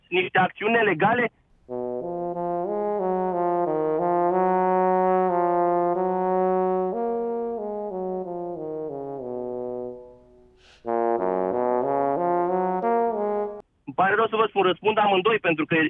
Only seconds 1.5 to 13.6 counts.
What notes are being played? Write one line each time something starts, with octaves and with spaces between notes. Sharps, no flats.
B2
F3
F3
G#3
F#3
F3
D#3
F3
F#3
F3
F#3
A#3
G#3
F#3
F3
D#3
C#3
B2
A#2
F#2
B2
C#3
F3
F#3
A#3
G#3